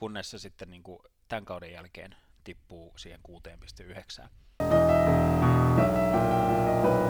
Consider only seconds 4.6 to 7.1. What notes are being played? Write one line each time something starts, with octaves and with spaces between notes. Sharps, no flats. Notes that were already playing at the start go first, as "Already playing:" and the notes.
Already playing: E1 D#5
E2 D#5
E5
E1
B2
B1 E5
E5
A#2 G5
G5
A#2 E5
D#5
B1 B4